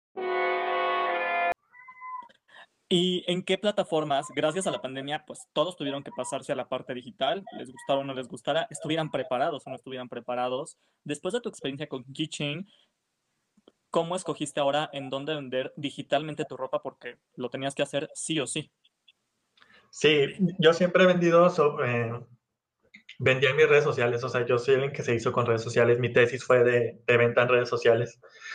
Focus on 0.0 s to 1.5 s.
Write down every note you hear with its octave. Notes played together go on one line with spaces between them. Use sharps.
G#2 F3 B3 F#4
F#4
F4